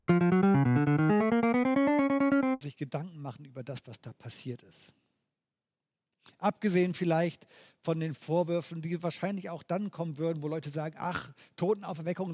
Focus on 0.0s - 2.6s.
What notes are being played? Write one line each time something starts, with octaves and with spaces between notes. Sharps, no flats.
F3
F3
F#3
G3
C#3
B2
D3
D3
D#3
G#3
A3
A#3
A#3
B3
C4
C#4
D4
C#4
C#4
C#4
C#4
C4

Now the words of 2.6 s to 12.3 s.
sich Gedanken machen über das, was da passiert ist? Abgesehen vielleicht von den Vorwürfen, die wahrscheinlich auch dann kommen würden, wo Leute sagen, ach, Totenauferweckung,